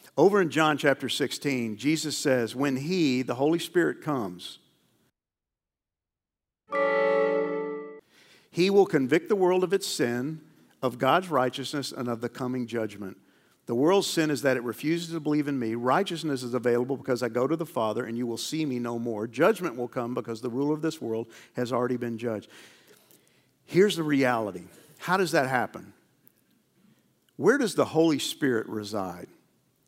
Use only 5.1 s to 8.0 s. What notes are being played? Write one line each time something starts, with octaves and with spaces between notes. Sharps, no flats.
F3 G3 C#4 D4 A4 D6 B6